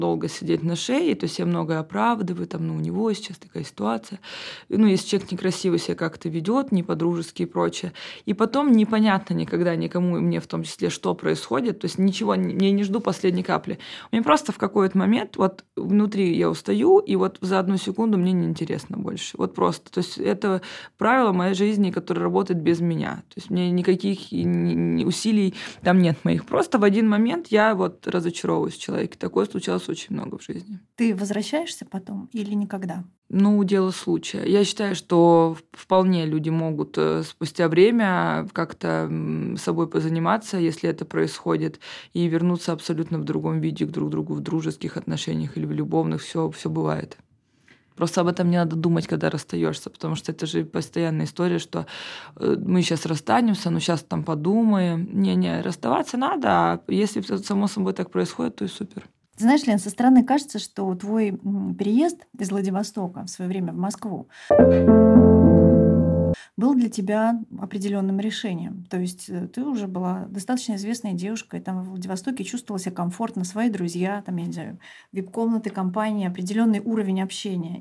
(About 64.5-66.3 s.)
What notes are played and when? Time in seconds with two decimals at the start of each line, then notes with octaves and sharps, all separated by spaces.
64.51 D5
64.59 F2 C5
64.88 A3
65.15 F2
65.43 E3
65.71 F2
65.98 A3